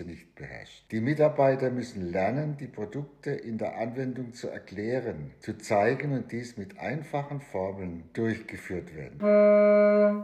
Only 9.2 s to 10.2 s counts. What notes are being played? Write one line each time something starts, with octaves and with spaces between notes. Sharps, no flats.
G#3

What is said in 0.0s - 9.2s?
nicht beherrscht. Die Mitarbeiter müssen lernen, die Produkte in der Anwendung zu erklären, zu zeigen und dies mit einfachen Formeln durchgeführt werden.